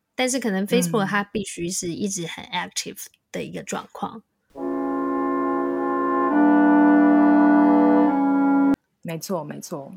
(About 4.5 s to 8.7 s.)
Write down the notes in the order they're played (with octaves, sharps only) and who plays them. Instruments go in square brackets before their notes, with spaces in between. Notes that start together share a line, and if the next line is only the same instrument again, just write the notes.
[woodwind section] C#3 E3 A3 C#4 F4
E2 E3 G3 A#3 D4
C#3 E3 G3 C#4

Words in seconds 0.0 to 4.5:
但是可能 Facebook 它必须是一直很 active 的一个状况。嗯、